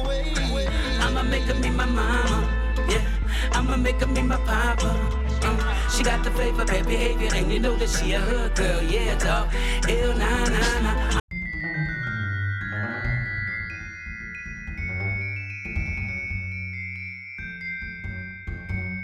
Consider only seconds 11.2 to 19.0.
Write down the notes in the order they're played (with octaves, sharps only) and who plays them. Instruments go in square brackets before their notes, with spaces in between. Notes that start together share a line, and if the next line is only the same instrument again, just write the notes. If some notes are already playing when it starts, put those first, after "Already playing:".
[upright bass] F3 [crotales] C7
[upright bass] E3
[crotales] B6
[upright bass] D#3
[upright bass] E3 [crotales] A#6
[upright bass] D3 [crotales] G6
[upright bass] D3 [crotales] F#6
[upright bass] B2
[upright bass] A2 [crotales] F6
[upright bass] G2
[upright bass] G2 [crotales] G#6
[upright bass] G#2 [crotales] A6
[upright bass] A#2
[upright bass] B2 [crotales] B6
[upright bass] A#2 [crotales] C7
[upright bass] G#2
[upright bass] G2 [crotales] B6
[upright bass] G2
[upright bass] F#2 [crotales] C7
[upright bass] F2
[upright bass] E2 [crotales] D#7
[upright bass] E2
E2
F2
[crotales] D#7
[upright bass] F2
E2
E2
[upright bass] F2 [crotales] C#7
[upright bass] F#2
[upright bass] G2 [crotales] C#7
[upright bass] G2
[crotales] D7
E7
D#7
[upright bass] F2 [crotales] D#7
[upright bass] E2 [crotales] D7
[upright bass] F2 [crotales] C#7
[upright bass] G2 [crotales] D#7
[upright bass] F#2 [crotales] C#7
[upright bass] F#2
[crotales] D7
C7
D7
[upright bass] F2 [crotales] G6
[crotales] C7
[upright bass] F2
F#2
F2
[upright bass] F#2 [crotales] C#7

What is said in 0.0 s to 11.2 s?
I'ma make her me my mama. Make her me my papa. Uh, she got the flavor, bad behavior, and you know that she a hood girl. Yeah, dog. Ew, nah, nah, nah.